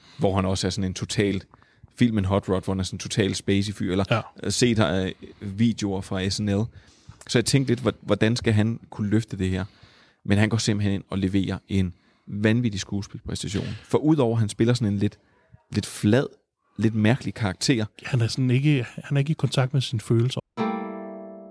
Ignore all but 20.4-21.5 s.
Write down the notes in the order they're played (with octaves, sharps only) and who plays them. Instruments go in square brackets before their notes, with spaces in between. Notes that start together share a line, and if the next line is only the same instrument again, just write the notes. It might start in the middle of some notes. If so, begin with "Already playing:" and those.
[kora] G3 A3 A#3 E4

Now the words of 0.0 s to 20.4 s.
hvor han også er sådan en total filmen Hot Rod, hvor han er sådan en total spacey fyr, eller ja. set øh, videoer fra SNL. Så jeg tænkte lidt, hvor- hvordan skal han kunne løfte det her? Men han går simpelthen ind og leverer en vanvittig skuespilpræstation. For udover at han spiller sådan en lidt, lidt flad, lidt mærkelig karakter, han er sådan ikke, han er ikke i kontakt med sine følelser